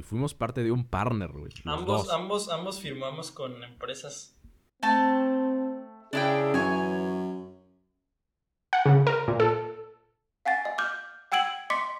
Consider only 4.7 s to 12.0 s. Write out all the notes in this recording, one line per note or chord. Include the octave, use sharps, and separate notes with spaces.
A3 C4 A5
C#3 D4 E4 G#4 G5
F#2 E3 C#5 G#5
F#5
C#3
A#4
A#2
A4
F5 F#5 G#5 A6
D#5
D6 F6 G6
F#5 G5 E6 G#6 D7 F#7
D#5 C6 D6 B6 C#7